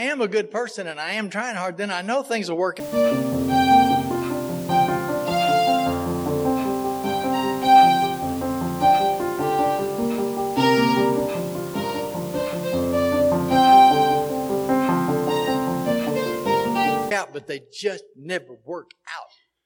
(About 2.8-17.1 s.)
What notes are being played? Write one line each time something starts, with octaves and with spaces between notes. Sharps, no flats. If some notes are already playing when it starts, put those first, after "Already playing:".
Already playing: D4
A#3 D5
C3
F2
F2 G5
A#3
C3
F4
D4
F3
F3 G5
F4
D4
F3 F5
D3
C4
F2
F3
D3
C4
G3
G4
G2 G5
C4
A#5
G3
C4 G5
F3
G4
F2
C4
F3
D4 G5
G3
F4
D3 G4
D4
G3
A#3
G3
G4
C3 A#4
A#3
G3
D4
F3
F4
G2 A#4
D4
F3
D4 C5
F3
C5
F2
F2 D5
D4
F3
C4 G5
G3
D3
D3
C4
G3
C4
F3
D3
D3 A#5
C4
F3
A#3 D5
D3
C5
F4
G2 A#4
A#3
G4
D3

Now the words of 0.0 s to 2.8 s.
am a good person and I am trying hard, then I know things will work